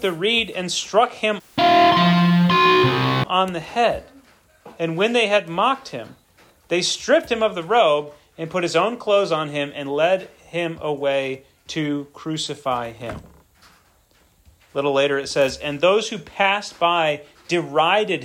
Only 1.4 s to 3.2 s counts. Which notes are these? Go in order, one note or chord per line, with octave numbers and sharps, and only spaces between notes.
E4 F5
F3 C6
F#4 C6
C2 C3